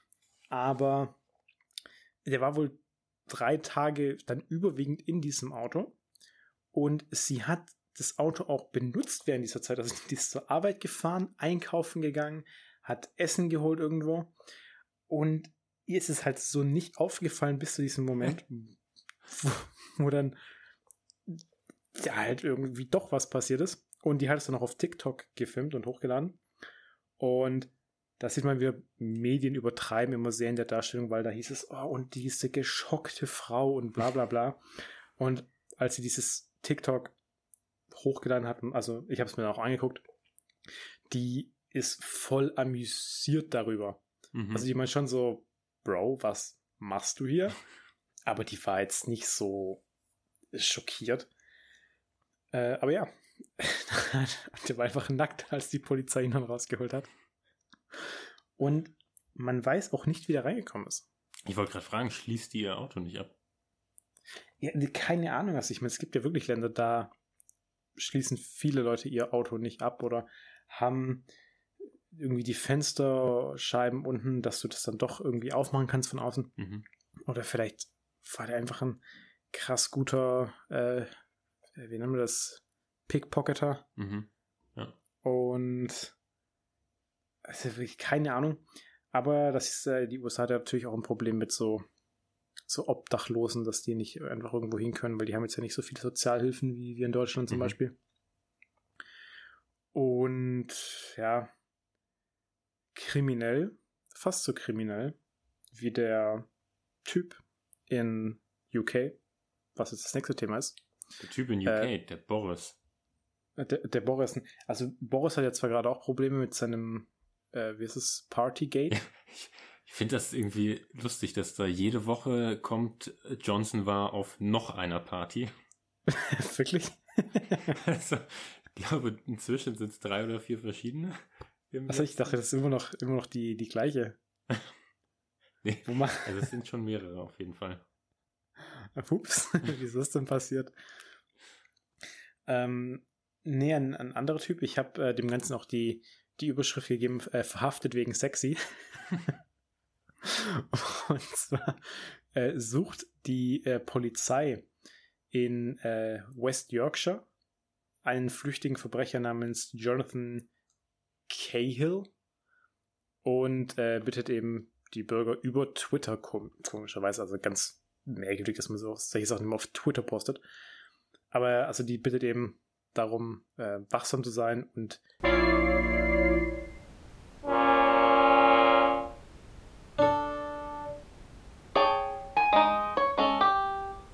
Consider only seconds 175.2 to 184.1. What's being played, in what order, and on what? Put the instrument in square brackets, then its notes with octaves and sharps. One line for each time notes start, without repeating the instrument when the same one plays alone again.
[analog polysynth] A#1 E4 F4 C#5 D5 C7
[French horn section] D#2 A#2 C#4
[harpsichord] D4 A4
[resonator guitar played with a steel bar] G#4 [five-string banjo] C#5 G5 A5
[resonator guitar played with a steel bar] G#5
[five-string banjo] G#3 D#4
C#5
G#3 C#4 A4
G4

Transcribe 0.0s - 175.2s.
Aber der war wohl drei Tage dann überwiegend in diesem Auto. Und sie hat das Auto auch benutzt während dieser Zeit. Also die ist zur Arbeit gefahren, einkaufen gegangen, hat Essen geholt irgendwo. Und ihr ist es halt so nicht aufgefallen bis zu diesem Moment, wo, wo dann ja halt irgendwie doch was passiert ist. Und die hat es dann auch auf TikTok gefilmt und hochgeladen. Und da sieht man, wir Medien übertreiben immer sehr in der Darstellung, weil da hieß es, oh, und diese geschockte Frau und bla bla bla. Und als sie dieses TikTok hochgeladen hatten, also ich habe es mir auch angeguckt, die ist voll amüsiert darüber. Mhm. Also die meint schon so, Bro, was machst du hier? Aber die war jetzt nicht so schockiert. Äh, aber ja, der war einfach nackt, als die Polizei ihn dann rausgeholt hat. Und man weiß auch nicht, wie der reingekommen ist. Ich wollte gerade fragen, schließt die ihr Auto nicht ab? Ja, keine Ahnung, was ich meine. Es gibt ja wirklich Länder, da schließen viele Leute ihr Auto nicht ab oder haben irgendwie die Fensterscheiben unten, dass du das dann doch irgendwie aufmachen kannst von außen. Mhm. Oder vielleicht war der einfach ein krass guter, äh, wie nennen wir das? Pickpocketer. Mhm. Ja. Und also wirklich keine Ahnung. Aber das ist, äh, die USA hat ja natürlich auch ein Problem mit so, so Obdachlosen, dass die nicht einfach irgendwo hin können, weil die haben jetzt ja nicht so viele Sozialhilfen wie wir in Deutschland zum mhm. Beispiel. Und ja, kriminell, fast so kriminell, wie der Typ in UK, was jetzt das nächste Thema ist. Der Typ in UK, äh, der Boris. Der, der Boris, also Boris hat ja zwar gerade auch Probleme mit seinem, äh, wie ist es, Partygate. ich finde das irgendwie lustig, dass da jede Woche kommt, Johnson war auf noch einer Party. Wirklich? also, ich glaube, inzwischen sind es drei oder vier verschiedene. Also ich dachte, das ist immer noch, immer noch die, die gleiche. nee, also es sind schon mehrere auf jeden Fall. Ups, wie ist das denn passiert? Ähm, nee, ein, ein anderer Typ. Ich habe äh, dem Ganzen auch die, die Überschrift gegeben, äh, verhaftet wegen sexy. Und zwar äh, sucht die äh, Polizei in äh, West Yorkshire einen flüchtigen Verbrecher namens Jonathan Cahill und äh, bittet eben die Bürger über Twitter, komischerweise, also ganz merkwürdig, dass man so solche Sachen immer auf Twitter postet. Aber also die bittet eben darum, äh, wachsam zu sein und